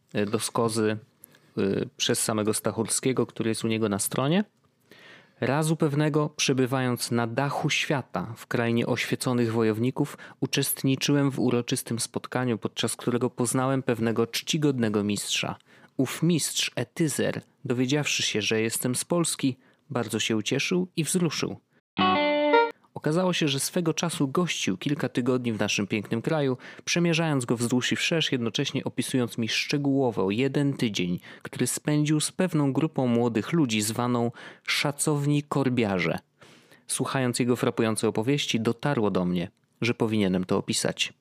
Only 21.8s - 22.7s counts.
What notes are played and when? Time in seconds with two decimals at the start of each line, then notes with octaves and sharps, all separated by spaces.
21.99 G2 F#4
22.15 D4
22.53 A#4